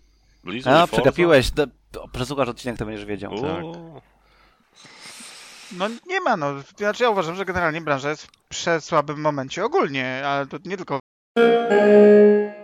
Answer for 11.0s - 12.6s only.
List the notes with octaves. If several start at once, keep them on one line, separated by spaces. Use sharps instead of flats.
A#3
G#3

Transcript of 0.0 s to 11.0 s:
Blizu A, przegapiłeś. Do, do, przesłuchasz odcinek, to będziesz wiedział. tak. No nie ma, no. Znaczy ja uważam, że generalnie branża jest w przesłabym momencie ogólnie, ale to nie tylko